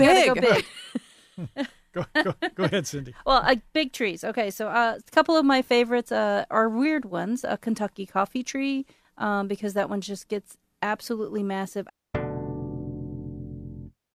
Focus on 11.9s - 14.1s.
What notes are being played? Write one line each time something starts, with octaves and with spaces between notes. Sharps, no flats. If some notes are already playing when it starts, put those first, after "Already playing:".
F1 B2 D3 D4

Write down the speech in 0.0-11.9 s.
big. go big. Go, go, go ahead, Cindy. Well, uh, big trees. Okay, so uh, a couple of my favorites uh, are weird ones. A Kentucky coffee tree, um, because that one just gets absolutely massive.